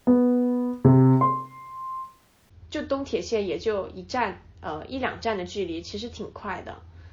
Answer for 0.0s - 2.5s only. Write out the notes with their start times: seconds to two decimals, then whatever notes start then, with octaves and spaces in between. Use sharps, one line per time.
0.07 B3
0.85 C3
1.21 C6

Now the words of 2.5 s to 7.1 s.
就东铁线也就一站，呃一两站的距离，其实挺快的。